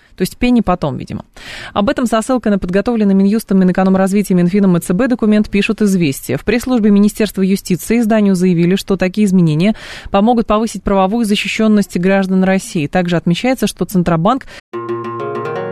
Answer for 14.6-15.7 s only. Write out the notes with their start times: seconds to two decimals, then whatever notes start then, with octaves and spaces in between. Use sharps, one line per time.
14.73 A#2
14.89 A#2
15.04 A#2
15.20 C#3
15.35 A#2
15.45 D#3
15.56 F#3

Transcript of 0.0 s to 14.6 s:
То есть пени потом, видимо. Об этом со ссылкой на подготовленный Минюстом, Минэкономразвития, Минфином и ЦБ документ пишут «Известия». В пресс-службе Министерства юстиции изданию заявили, что такие изменения помогут повысить правовую защищенность граждан России. Также отмечается, что Центробанк